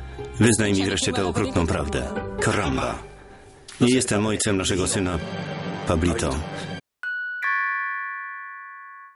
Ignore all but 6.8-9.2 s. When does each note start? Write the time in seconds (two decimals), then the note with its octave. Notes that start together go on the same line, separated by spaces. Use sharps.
7.03 F#6
7.42 C#6 F#6 G#6 A6 B6 D7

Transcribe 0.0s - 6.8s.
Wyznaj mi wreszcie tę okrutną prawdę. Karamba. Nie jestem ojcem naszego syna, Pablito.